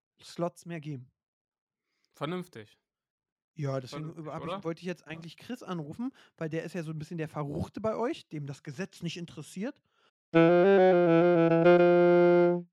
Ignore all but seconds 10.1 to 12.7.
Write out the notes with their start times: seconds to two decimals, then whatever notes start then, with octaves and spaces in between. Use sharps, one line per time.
10.35 E3
10.49 F3
10.64 G3
10.78 F#3
10.92 F3
11.07 E3
11.22 F3
11.36 E3
11.50 E3
11.65 F3
11.79 F3